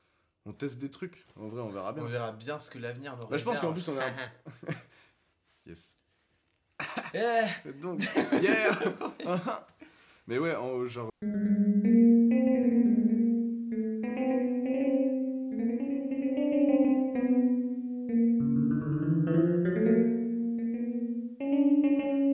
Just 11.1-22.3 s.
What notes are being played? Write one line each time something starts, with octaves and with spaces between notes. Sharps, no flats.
G#3
G3
G#3
A#3
C4
C4
B3
A#3
B3
G#3
A3
A#3
A3
B3
C4
B3
C4
C#4
C4
A3
A#3
B3
C#4
C4
C#4
C4
D4
C#4
C4
C4
B3
A#3
C#3
D3
D#3
D3
D#3
E3
E3
F3
F#3
A3
A#3
A#3
B3
C#4
D4
C#4
C#4